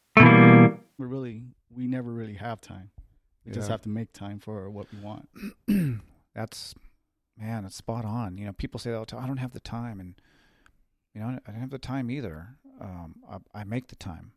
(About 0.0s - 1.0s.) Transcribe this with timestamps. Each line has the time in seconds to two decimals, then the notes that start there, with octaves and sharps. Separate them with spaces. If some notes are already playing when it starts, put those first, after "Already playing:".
0.17 A3
0.20 B2
0.23 E3
0.26 A#3
0.29 G3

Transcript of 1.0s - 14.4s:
But really, we never really have time. We just have to make time for what we want. that's man, it's spot on. You know, people say that all the time. I don't have the time, and you know, I don't have the time either. Um, I, I make the time.